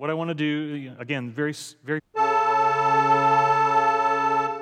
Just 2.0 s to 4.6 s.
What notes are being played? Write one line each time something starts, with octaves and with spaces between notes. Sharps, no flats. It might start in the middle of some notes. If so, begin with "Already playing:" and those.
C#3 A4 A5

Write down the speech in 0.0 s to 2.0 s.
What I want to do, again, very, very